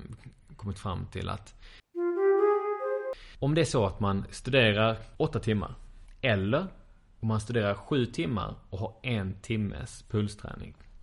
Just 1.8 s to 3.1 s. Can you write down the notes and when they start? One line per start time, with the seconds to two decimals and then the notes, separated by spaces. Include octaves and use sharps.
1.95 F4
2.16 G4
2.37 G#4
2.80 C5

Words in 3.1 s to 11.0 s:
om det är så att man studerar åtta timmar eller om man studerar sju timmar och har en timmes pulsträning